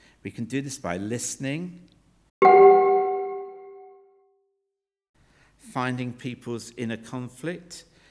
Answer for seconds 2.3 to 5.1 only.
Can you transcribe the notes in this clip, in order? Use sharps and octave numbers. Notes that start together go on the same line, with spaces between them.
G4 F#5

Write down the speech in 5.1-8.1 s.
finding people's inner conflict